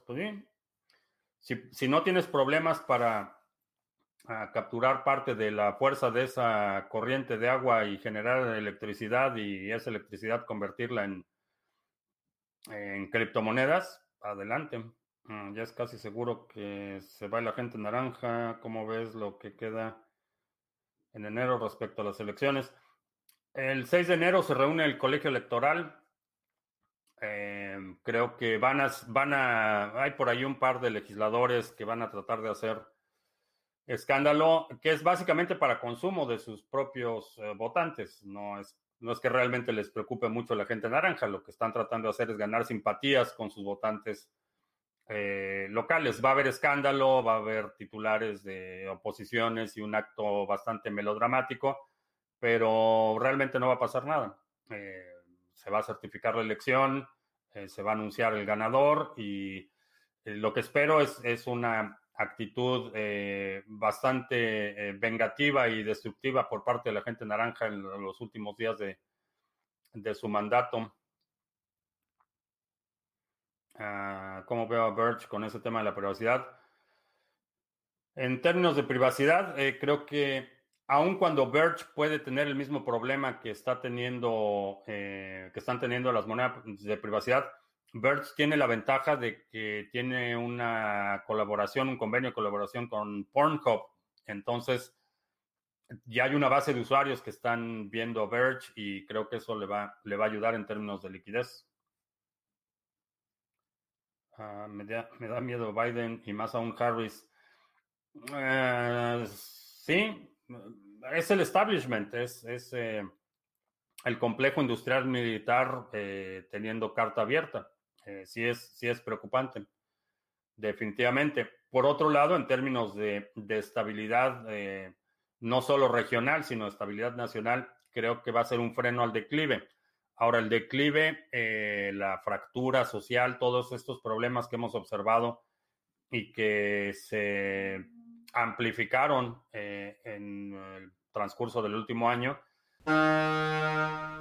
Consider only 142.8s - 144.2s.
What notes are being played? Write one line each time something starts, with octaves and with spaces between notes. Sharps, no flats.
D#3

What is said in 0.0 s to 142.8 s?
Pues bien, si, no tienes problemas para ah, capturar parte de la fuerza de esa corriente de agua y generar electricidad y esa electricidad convertirla en, en criptomonedas, adelante. Mm, ya es casi seguro que se va la gente naranja. ¿Cómo ves lo que queda en enero respecto a las elecciones? El 6 de enero se reúne el colegio electoral. Eh, creo que van a, van a, hay por ahí un par de legisladores que van a tratar de hacer escándalo, que es básicamente para consumo de sus propios eh, votantes. No es, no es que realmente les preocupe mucho la gente naranja. Lo que están tratando de hacer es ganar simpatías con sus votantes eh, locales. Va a haber escándalo, va a haber titulares de oposiciones y un acto bastante melodramático, pero realmente no va a pasar nada. Eh, se va a certificar la elección, eh, se va a anunciar el ganador y lo que espero es, es una actitud bastante vengativa y destructiva por parte de la gente naranja en los últimos días de, de su mandato. Ah, cómo veo a Birch con ese tema de la privacidad. En términos de privacidad, eh, creo que aun cuando Birch puede tener el mismo problema que está teniendo, eh, que están teniendo las monedas de privacidad, Birch tiene la ventaja de que tiene una colaboración, un convenio de colaboración con Pornhub. Entonces, ya hay una base de usuarios que están viendo Birch y creo que eso le va, le va a ayudar en términos de liquidez. Ah, me, da, miedo Biden y más aún Harris. Eh, sí, es el establishment, es, eh, el complejo industrial militar eh, teniendo carta abierta. sí, es, sí es preocupante, definitivamente. Por otro lado, en términos de, de estabilidad, no solo regional, sino estabilidad nacional, creo que va a ser un freno al declive. Ahora, el declive, eh, la fractura social, todos estos problemas que hemos observado y que se amplificaron eh, en el transcurso del último año,